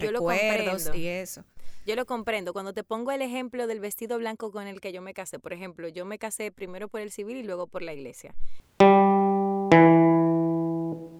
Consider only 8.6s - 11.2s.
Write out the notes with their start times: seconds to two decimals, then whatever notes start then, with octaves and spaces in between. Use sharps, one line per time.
8.80 G3
9.72 E3